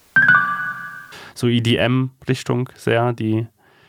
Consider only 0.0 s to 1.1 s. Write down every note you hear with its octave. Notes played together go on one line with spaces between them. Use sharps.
G6
G#6
F#6
D6